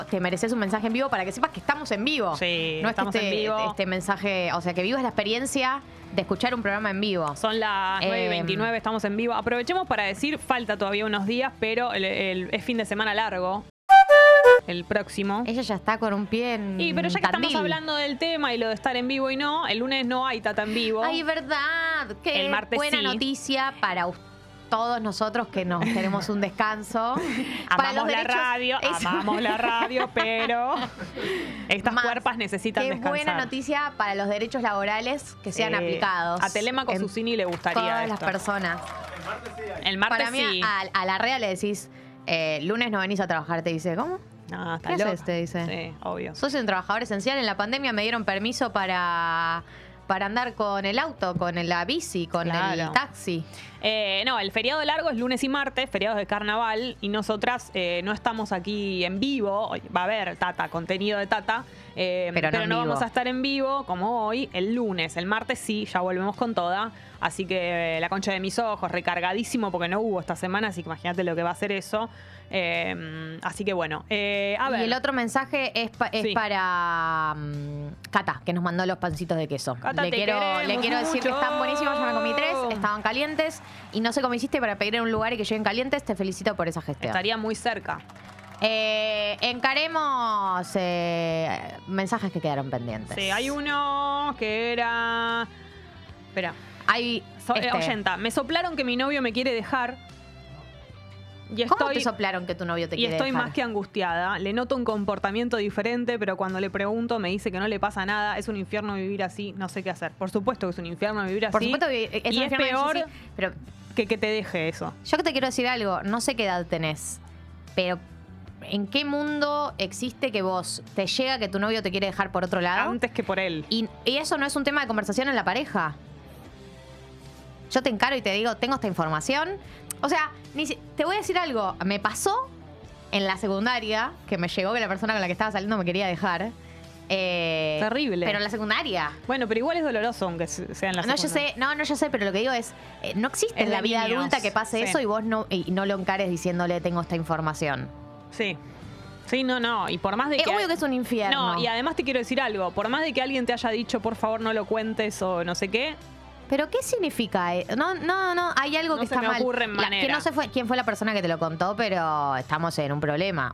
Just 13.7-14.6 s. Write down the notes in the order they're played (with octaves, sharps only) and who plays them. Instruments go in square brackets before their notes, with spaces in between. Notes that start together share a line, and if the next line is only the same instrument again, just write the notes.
[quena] G5
D5
B4